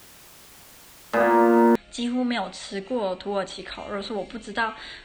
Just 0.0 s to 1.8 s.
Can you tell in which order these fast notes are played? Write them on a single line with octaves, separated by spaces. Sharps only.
A#2 B3 A#3